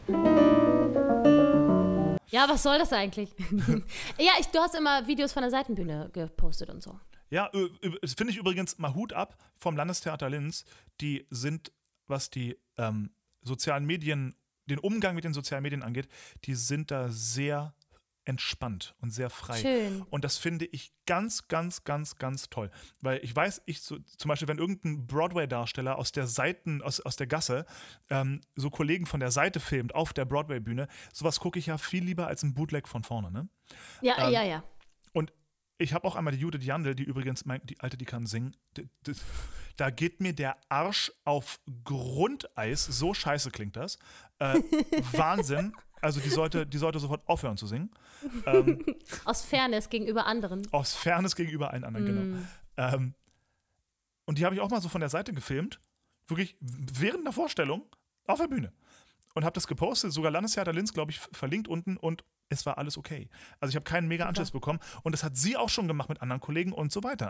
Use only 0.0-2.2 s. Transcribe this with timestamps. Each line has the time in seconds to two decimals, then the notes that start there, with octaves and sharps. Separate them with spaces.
0.08 G3 E4
0.23 A#2 D#4
0.37 A#2 D4
0.51 A#2
0.66 B3
0.81 C#4
0.96 C#4
1.09 A#3
1.24 D3 D4
1.38 C#4
1.53 D3
1.68 F#2
1.82 F#2
1.96 D#3